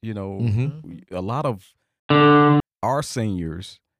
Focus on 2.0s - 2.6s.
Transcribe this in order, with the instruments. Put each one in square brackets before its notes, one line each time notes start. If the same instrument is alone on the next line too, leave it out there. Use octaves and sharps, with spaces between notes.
[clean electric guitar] D3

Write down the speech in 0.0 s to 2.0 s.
You know, Mhm. a lot of